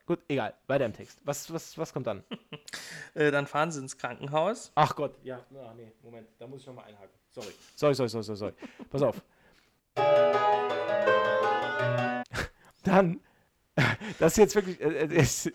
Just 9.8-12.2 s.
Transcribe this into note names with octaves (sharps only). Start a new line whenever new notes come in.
D3 E4 G#4
B3
G#3 G#4 B4
B3
A2 B4 D5
G#3
B4
A2 A4 C5
D4
B3 G#4 B4
D4
B2
B3